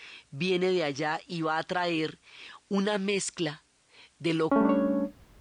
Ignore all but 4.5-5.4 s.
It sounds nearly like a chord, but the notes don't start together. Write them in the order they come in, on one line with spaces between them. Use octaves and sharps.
C#4 A3 G3 D4 C#5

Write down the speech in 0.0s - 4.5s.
viene de allá y va a traer una mezcla de lo